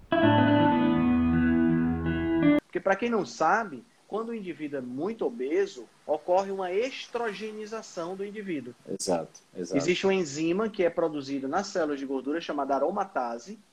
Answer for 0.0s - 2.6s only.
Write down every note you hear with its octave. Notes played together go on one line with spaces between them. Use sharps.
E4
A2 D4
B3
D4
E3
B3
E2
E3
E2
E3
D4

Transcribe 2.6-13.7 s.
Porque, para quem não sabe, quando o indivíduo é muito obeso, ocorre uma estrogenização do indivíduo. Exato, exato. Existe uma enzima que é produzida nas células de gordura chamada aromatase,